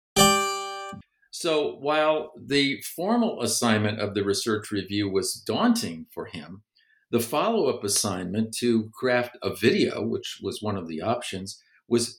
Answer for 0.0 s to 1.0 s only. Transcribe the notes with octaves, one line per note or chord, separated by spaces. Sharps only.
G4 D5 G5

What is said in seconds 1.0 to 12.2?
So while the formal assignment of the research review was daunting for him, the follow up assignment to craft a video, which was one of the options, was,